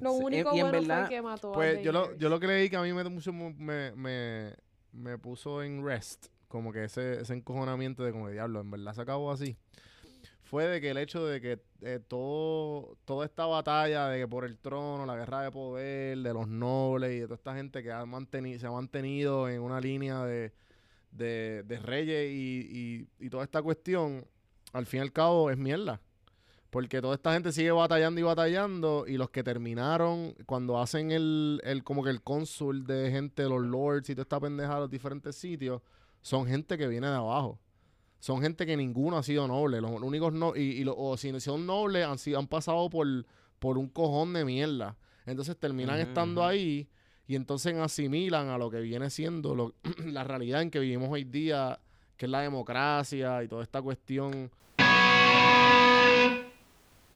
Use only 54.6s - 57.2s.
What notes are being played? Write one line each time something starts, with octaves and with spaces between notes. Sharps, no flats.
B3 C#5